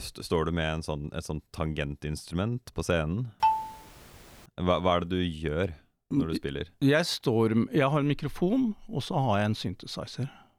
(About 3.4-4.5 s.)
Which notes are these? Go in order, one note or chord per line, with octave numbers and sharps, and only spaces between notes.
A5